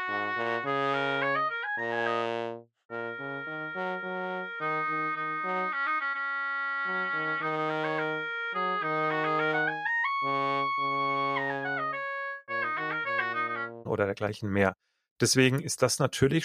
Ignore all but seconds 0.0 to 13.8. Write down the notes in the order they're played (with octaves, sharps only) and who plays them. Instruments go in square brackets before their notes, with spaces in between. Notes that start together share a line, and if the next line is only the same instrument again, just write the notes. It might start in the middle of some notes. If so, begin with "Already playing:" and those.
Already playing: [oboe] F#4
[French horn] G#2
A#2
[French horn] C#3 [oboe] G#4
[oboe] A#4
C#5
D#5
A#4
G#5
[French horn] A#2 [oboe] A#5
[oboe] G#5
D#5
[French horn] A#2 [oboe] A#4
[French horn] C#3
D#3
F#3
F#3
[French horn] D#3 [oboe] D#4
[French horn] D#3
[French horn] D#3 [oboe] D#4
[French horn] F#3
[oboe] C#4
D#4
C#4
C#4
[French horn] F#3
D#3
[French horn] D#3 [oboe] D#4
[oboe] D#4
A#4
C#5
A#4
[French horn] F#3 [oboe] G#4
[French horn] D#3 [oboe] D#4
[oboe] F#4
G#4
A#4
F#5
G#5
A#5
C#6
[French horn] C#3
C#3
[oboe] A#5
G#5
F#5
D#5
C#5
[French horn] A#2 [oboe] C#5
[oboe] D#4
[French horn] D#3 [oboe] F#4
[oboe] A#4
[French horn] A#2 [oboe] C#5
[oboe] F#4
D#4
D#4
C#4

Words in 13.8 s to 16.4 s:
oder dergleichen mehr. Deswegen ist das natürlich